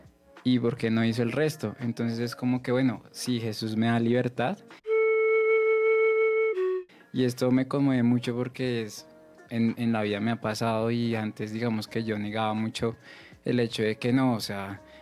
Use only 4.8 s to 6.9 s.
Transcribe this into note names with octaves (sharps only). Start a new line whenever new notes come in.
A4
F#4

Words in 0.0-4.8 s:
y porque no hizo el resto. Entonces es como que, bueno, sí, Jesús me da libertad,